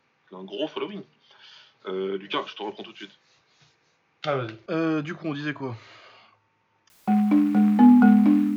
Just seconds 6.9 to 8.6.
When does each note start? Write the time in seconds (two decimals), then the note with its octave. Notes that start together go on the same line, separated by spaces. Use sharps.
7.08 G#3
7.31 D4
7.55 G#3
7.79 B3
8.02 G#3
8.26 D4